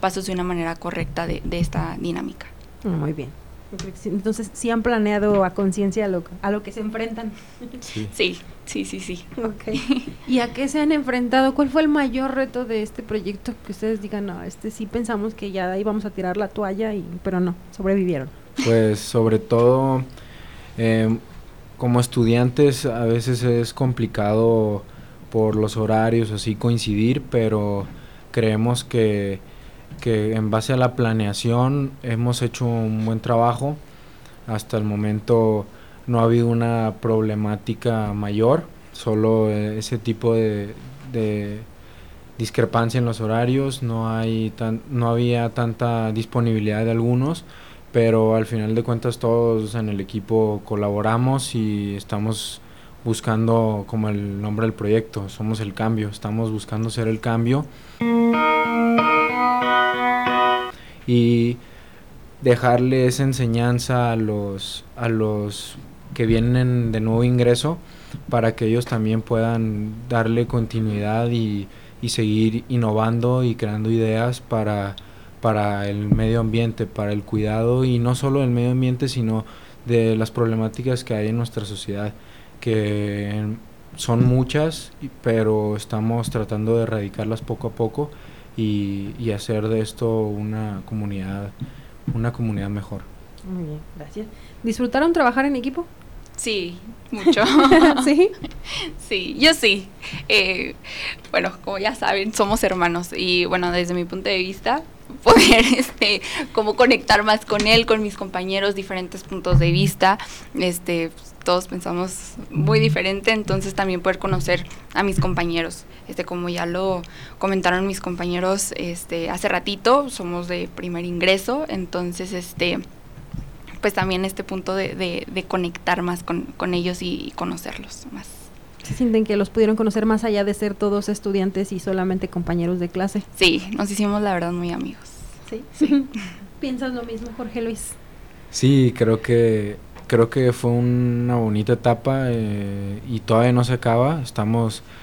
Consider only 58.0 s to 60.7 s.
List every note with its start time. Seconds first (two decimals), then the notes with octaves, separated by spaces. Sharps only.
58.01 A#3
58.33 D#4 A#4 D#5
58.65 A#3
58.98 D#4 A#4 D#5
59.29 B3
59.62 F#4 B4 D#5
59.94 B3
60.26 F#4 B4 D#5